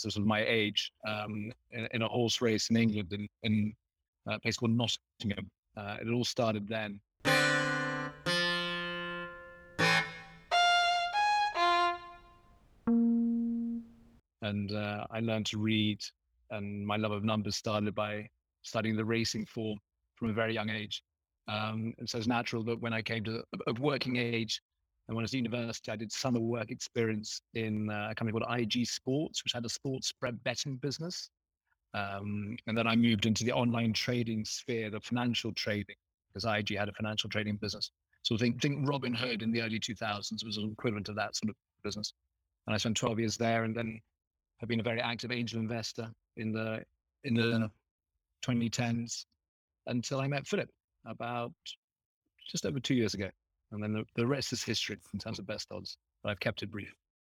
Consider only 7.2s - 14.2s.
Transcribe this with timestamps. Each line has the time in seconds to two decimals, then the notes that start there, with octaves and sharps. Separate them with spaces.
7.25 D3 B3 C4
8.26 F3
9.79 A2 E3 A3
10.52 F5
11.13 G#5
11.55 F4
12.87 A#3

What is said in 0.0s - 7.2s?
of, sort of my age, um, in, in, a horse race in England in, in a place called Nottingham. Uh, it all started then